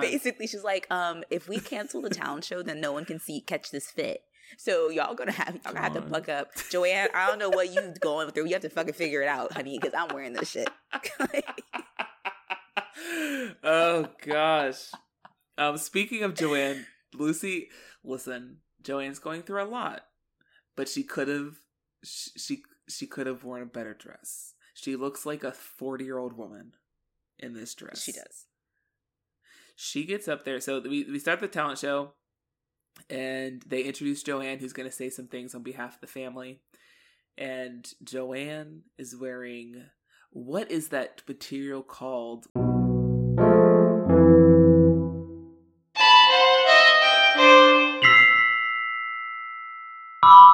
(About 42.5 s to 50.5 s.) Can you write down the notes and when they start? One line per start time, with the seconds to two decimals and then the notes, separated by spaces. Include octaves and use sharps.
42.55 B1 B2
43.38 F3 G#3 A3
44.06 F2 E3
45.96 A5 B5
46.28 C5 F#5
46.66 D#5 E5
47.02 G5
47.34 D4 C5
48.02 E6 B6 C7 F7 F#7
50.23 B5 D6 E6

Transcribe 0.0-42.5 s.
Basically, she's like, um, if we cancel the talent show, then no one can see catch this fit. So y'all gonna have y'all gonna have to buck up, Joanne. I don't know what you going through. You have to fucking figure it out, honey, because I'm wearing this shit. oh gosh. Um, speaking of Joanne, Lucy, listen, Joanne's going through a lot, but she could have, she she, she could have worn a better dress. She looks like a forty year old woman in this dress. she does. She gets up there. So we we start the talent show, and they introduce Joanne, who's going to say some things on behalf of the family. And Joanne is wearing what is that material called?